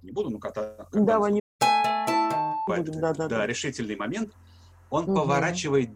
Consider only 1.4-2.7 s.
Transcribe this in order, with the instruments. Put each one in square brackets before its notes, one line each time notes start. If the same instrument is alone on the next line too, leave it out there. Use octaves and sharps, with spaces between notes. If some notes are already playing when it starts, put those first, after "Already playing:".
[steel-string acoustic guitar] A3 G#5
A3
E4 A5
D#3